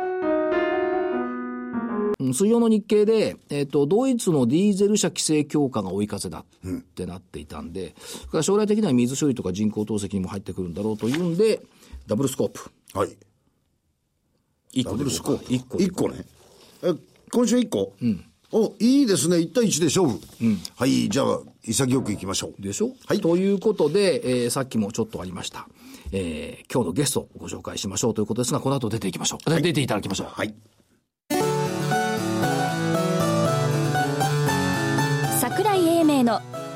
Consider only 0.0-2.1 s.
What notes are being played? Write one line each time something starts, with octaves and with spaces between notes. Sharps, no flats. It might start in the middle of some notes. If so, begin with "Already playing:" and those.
Already playing: F#4
D#4
F4
F#4
F#4
B3
A#3
G#3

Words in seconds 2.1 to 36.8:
水曜の日経で、えっ、と、ドイツのディーゼル車規制強化が追い風だってなっていたんで、それから将来的には水処理とか人工透析にも入ってくるんだろうというんで、ダブルスコープ。はい。1ダ個でブルスコープ。1個。1個ね。え、今週1個？うん。お、いいですね。1対1で勝負。うん。はい、じゃあ、潔くいきましょう。でしょ？はいということで、えーさっきもちょっとありました。えー今日のゲストをご紹介しましょうということですが、この後出ていきましょう。出ていただきましょう。はい。桜井英明の